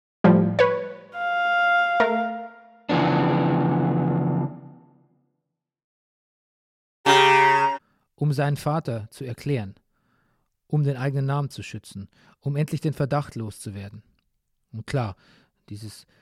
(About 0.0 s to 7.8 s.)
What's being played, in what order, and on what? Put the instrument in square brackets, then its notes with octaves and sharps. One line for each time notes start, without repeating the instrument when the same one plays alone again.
[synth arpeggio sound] A2 F3 G3
B4 C#5
[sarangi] F5
[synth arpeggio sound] A3 A#4
[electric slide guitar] C#3 E3 F3 B3 D4
[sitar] C#3 [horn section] G4 [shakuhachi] A#5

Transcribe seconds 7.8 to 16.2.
um seinen Vater zu erklären, um den eigenen Namen zu schützen, um endlich den Verdacht loszuwerden. Und klar, dieses